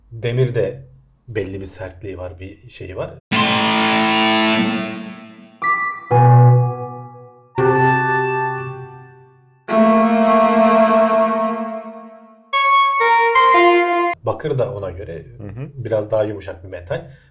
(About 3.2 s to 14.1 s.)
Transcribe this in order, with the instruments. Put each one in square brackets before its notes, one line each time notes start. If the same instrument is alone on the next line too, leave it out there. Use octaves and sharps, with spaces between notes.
[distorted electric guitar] A2 C6
[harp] D6 B6
B2 G#5
[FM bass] C3 [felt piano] F#4 G4 [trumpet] A5
[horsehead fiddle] A3 A#3
[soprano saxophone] C#6
A#4
C6
F4
F4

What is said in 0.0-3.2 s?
demir de belli bir sertliği var, bir şeyi var.